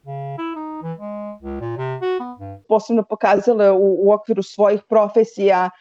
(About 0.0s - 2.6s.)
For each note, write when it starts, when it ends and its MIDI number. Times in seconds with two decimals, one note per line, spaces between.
0.06 0.34 49
0.38 0.51 64
0.56 0.82 63
0.83 0.93 52
0.99 1.32 56
1.42 1.59 37
1.61 1.76 46
1.78 1.96 48
2.01 2.18 66
2.20 2.32 59
2.39 2.54 43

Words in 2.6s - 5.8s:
posebno pokazale u, u okviru svojih profesija,